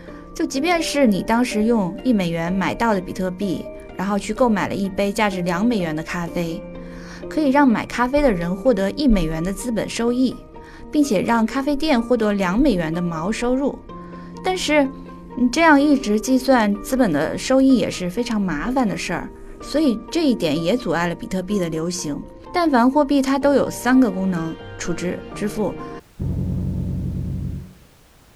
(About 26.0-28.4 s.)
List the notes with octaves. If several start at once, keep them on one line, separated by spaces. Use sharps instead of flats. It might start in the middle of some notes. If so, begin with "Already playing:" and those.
F#1 C2 F#2 F3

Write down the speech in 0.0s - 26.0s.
就即便是你当时用一美元买到的比特币，然后去购买了一杯价值两美元的咖啡，可以让买咖啡的人获得一美元的资本收益，并且让咖啡店获得两美元的毛收入。但是，你这样一直计算资本的收益也是非常麻烦的事儿，所以这一点也阻碍了比特币的流行。但凡货币，它都有三个功能：储值、支付、